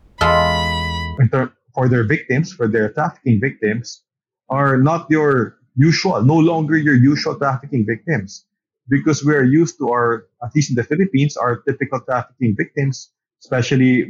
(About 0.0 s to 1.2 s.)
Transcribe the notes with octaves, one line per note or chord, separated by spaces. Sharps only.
E2 G#3 F4 A4 B5